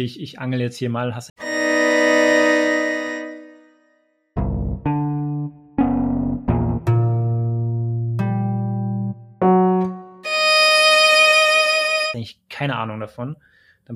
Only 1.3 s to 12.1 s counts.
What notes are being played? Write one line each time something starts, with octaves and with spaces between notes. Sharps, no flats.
B3 D#4 B4 D5 D#5 A#6
G1 C2
D3
F#1 B3 C#4
A#1 E2 A#2
A#2
G3
F#3
D#5 D#7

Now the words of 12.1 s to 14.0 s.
eigentlich keine Ahnung davon. Dann